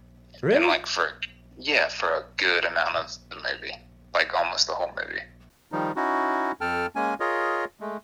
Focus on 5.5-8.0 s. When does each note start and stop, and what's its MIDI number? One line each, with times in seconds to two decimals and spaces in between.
5.72 5.92 51
5.72 5.92 53
5.72 5.92 55
5.72 5.92 63
5.96 6.52 61
5.96 6.52 63
5.96 6.52 64
5.96 6.52 66
6.61 6.86 41
6.61 6.86 69
6.61 6.86 79
6.61 6.86 81
6.61 6.86 89
6.95 7.14 56
6.95 7.14 58
6.95 7.14 61
6.95 7.14 80
7.20 7.65 65
7.20 7.65 68
7.20 7.65 70
7.20 7.65 73
7.20 7.65 75
7.81 7.97 56
7.81 7.97 57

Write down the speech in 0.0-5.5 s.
Really? And like for yeah, for a good amount of the movie. Like almost the whole movie.